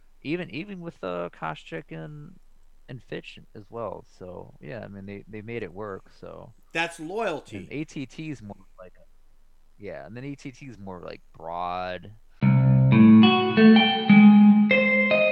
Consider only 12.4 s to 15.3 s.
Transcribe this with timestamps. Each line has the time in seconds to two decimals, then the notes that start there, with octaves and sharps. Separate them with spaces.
12.43 C2
12.92 A2
13.23 F#4
13.57 A3
13.76 G5
14.09 G#3
14.71 C5
15.11 D#5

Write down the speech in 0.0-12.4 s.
even even with uh, Koscheck and and Fitch as well. So yeah, I mean they they made it work. So That's loyalty. ATT is more like a, yeah, and then ATT is more like broad.